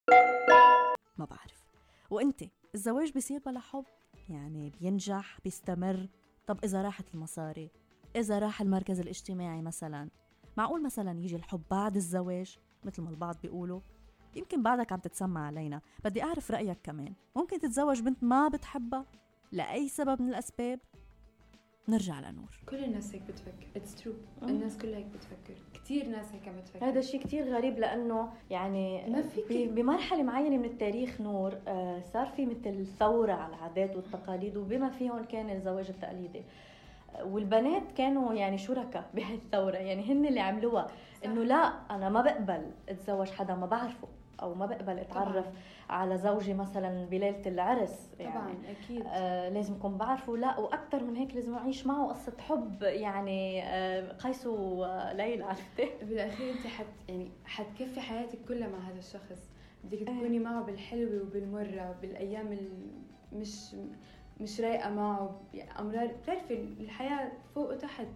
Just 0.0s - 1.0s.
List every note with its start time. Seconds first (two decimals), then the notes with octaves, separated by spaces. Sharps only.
0.08 B4 F#5
0.48 B4 D#5 B5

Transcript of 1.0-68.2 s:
ما بعرف. وانت الزواج بيصير بلا حب؟ يعني بينجح بيستمر؟ طب إذا راحت المصاري؟ إذا راح المركز الاجتماعي مثلا؟ معقول مثلا يجي الحب بعد الزواج؟ مثل ما البعض بيقولوا. يمكن بعدك عم تتسمع علينا. بدي أعرف رأيك كمان. ممكن تتزوج بنت ما بتحبها؟ لأي سبب من الأسباب؟ نرجع لنور. كل الناس هيك بتفكر. it's true الناس كلها هيك بتفكر. كثير ناس هيك عم بتفكر. هذا الشيء كثير غريب لأنه يعني ما فيك بمرحلة معينة من التاريخ نور آه، صار في مثل ثورة على العادات والتقاليد وبما فيهم كان الزواج التقليدي. والبنات كانوا يعني شركاء بهي الثوره يعني هن اللي عملوها. إنه لا أنا ما بقبل أتزوج حدا ما بعرفه. أو ما بقبل أتعرف طبعاً. على زوجي مثلا بليلة العرس يعني طبعا أكيد. آه لازم أكون بعرفه. لا وأكثر من هيك لازم أعيش معه قصة حب يعني آه قيس وليلى عرفتي؟ بالأخير أنت حت يعني حتكفي حياتك كلها مع هذا الشخص. بدك تكوني أه. معه بالحلوة وبالمرة بالأيام مش مش رايقة معه. أمرار بتعرفي الحياة فوق وتحت.